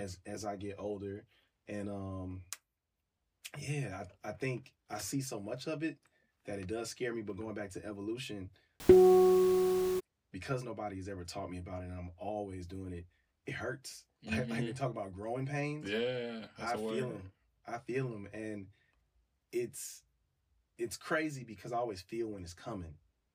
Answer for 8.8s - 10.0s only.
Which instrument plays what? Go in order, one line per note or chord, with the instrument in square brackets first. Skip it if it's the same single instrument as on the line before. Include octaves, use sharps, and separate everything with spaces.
[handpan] F#4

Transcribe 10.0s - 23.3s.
because nobody's ever taught me about it and I'm always doing it, it hurts. Like, like Mhm. talk about growing pains. yeah, I feel them. I feel them, and it's it's crazy because I always feel when it's coming.